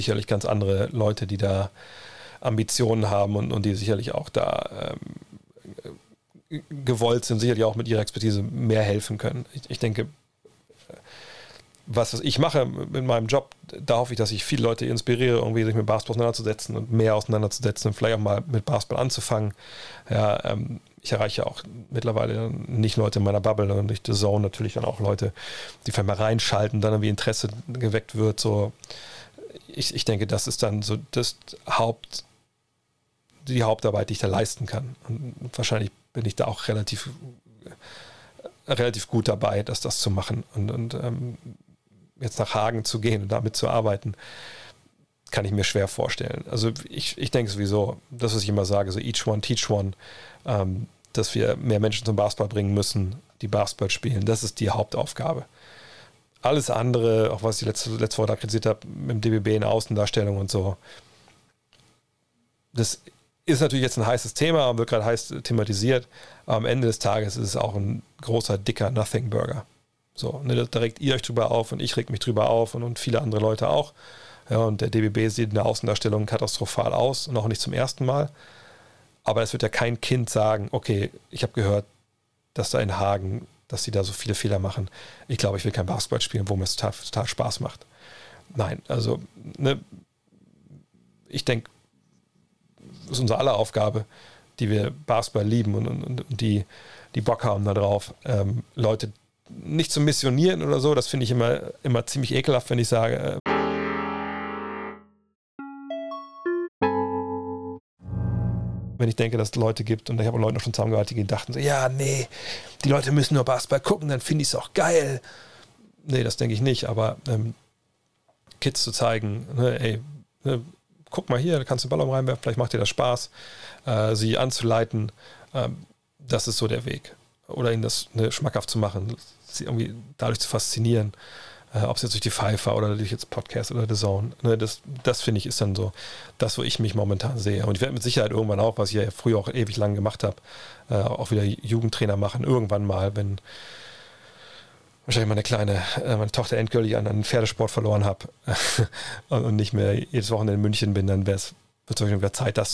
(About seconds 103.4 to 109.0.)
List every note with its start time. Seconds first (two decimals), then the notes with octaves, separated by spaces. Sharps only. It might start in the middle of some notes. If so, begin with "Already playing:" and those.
103.46 E2 G#3 C#4 G4 A4 G#5
105.59 C#4
105.90 E5
106.11 C#6
106.46 F4
106.81 G2 C4 A4 G#5 A5 B5
108.03 A#1 F#2